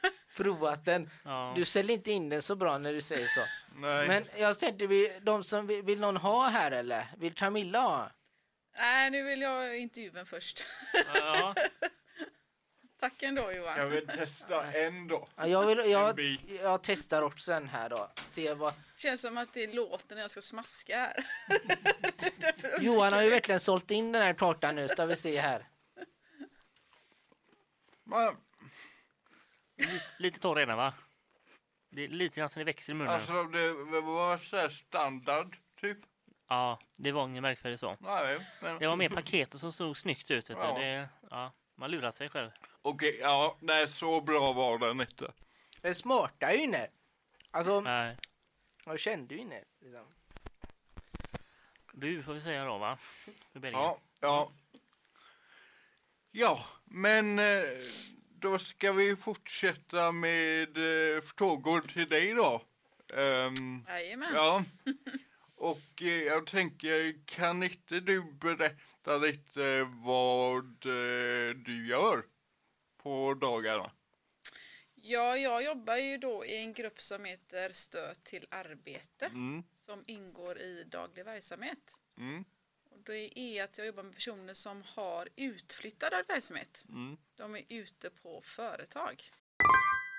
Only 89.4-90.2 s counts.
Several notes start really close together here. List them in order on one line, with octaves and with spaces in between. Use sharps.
B6 D6 C6 G6